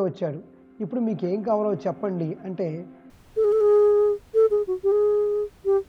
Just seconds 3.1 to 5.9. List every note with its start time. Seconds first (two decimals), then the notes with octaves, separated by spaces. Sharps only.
3.36 A4
3.44 G#4
3.52 A4
3.61 G#4
4.34 A4
4.51 G#4
4.67 F#4
4.84 G4
4.92 G#4
5.65 G4